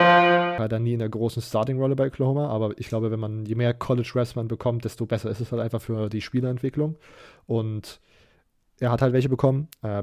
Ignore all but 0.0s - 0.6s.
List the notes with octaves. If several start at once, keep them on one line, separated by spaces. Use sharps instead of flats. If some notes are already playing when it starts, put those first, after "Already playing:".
Already playing: F3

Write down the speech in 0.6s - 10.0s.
er dann nie in der großen Starting-Rolle bei Oklahoma. Aber ich glaube, wenn man, je mehr College-Reps man bekommt, desto besser ist es halt einfach für die Spielerentwicklung. Und er hat halt welche bekommen, äh,